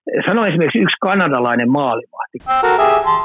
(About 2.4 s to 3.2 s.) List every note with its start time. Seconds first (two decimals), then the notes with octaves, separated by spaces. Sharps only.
2.48 G5 E6
2.63 F#4 A4 A#4
2.78 G4 G#4 E5
3.06 A5 C6